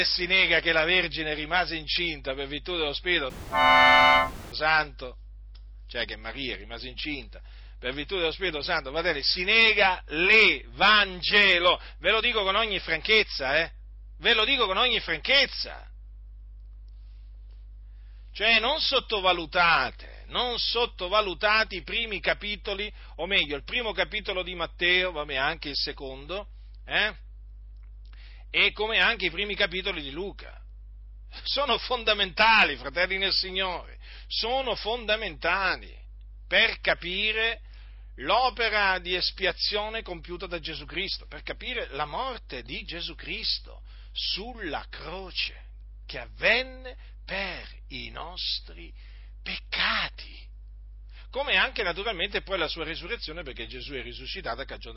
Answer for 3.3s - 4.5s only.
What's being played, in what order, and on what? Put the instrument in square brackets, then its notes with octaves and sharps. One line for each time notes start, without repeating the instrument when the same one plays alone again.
[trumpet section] C4 D5 E5 F#5 A5 C6